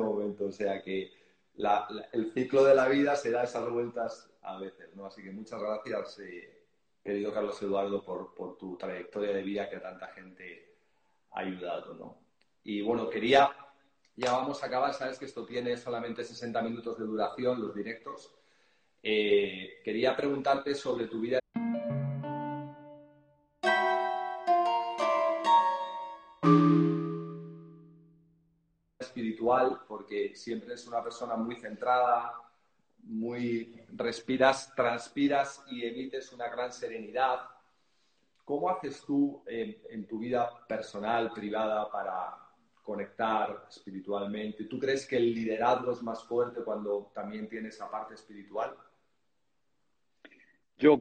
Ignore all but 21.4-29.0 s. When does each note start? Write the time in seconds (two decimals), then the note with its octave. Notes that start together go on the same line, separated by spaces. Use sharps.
21.56 A#3
21.74 D5
21.90 C#3
22.23 D4
23.63 F#4 E5 G5 B5
24.47 F4
24.65 A#4
24.98 E4 A4 D5 C6
25.44 C#5 A#5
26.43 E3 D4 E4 G#4 D6